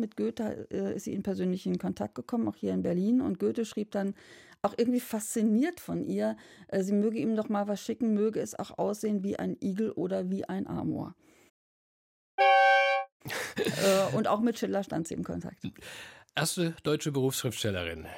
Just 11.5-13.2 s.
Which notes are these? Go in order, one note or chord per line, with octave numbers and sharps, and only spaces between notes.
C#5 G5